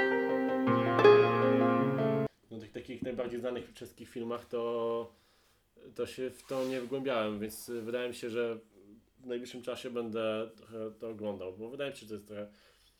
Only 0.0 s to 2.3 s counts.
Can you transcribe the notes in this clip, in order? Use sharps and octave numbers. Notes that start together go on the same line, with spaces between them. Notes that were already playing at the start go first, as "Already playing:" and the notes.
Already playing: C4 G4 A#4
A#4
C4
C4
A#2
F4
A4
F4 G#4
F4
C4
F4
C#3
A3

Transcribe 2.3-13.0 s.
no, tych takich najbardziej znanych czeskich filmach, to, to się w to nie wgłębiałem, więc wydaje mi się, że w najbliższym czasie będę to oglądał, bo wydaje mi się, że to jest trochę